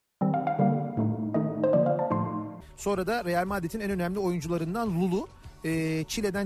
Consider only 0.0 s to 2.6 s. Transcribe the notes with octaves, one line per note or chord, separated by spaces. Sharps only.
D#3 G3 C4
F5
F5
D3 G3 A#3
A2 A3 D#4
D#3 A3 D#4 D#5
C5
D3 F3 A#3 D5
F5
A5
A2 F3 A3 D#4 C6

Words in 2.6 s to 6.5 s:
sonra da Real Madrid'in en önemli oyuncularından Lulu e, çileden